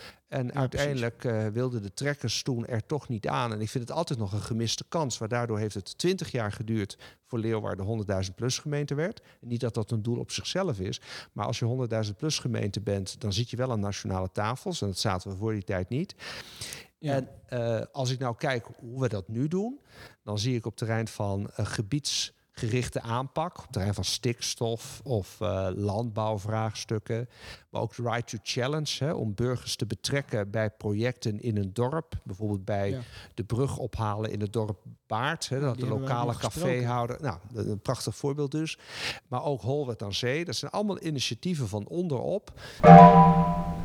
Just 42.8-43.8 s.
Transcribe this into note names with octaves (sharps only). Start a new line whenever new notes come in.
E3 F3 A#4 F5 G5
B5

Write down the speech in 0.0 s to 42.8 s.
En uiteindelijk wilden de trekkers toen er toch niet aan. En ik vind het altijd nog een gemiste kans. Maar daardoor heeft het twintig jaar geduurd voor Leeuwarden 100.000 plus gemeente werd. En niet dat dat een doel op zichzelf is. Maar als je 100.000 plus gemeente bent, dan zit je wel aan nationale tafels. En dat zaten we voor die tijd niet. En uh, als ik nou kijk hoe we dat nu doen, dan zie ik op terrein van uh, gebiedsgerichte aanpak, op terrein van stikstof of uh, landbouwvraagstukken, maar ook right to challenge, hè, om burgers te betrekken bij projecten in een dorp, bijvoorbeeld bij ja. de brug ophalen in het dorp Baard, hè, dat de lokale caféhouder, nou, een prachtig voorbeeld dus, maar ook Holwert aan Zee, dat zijn allemaal initiatieven van onderop.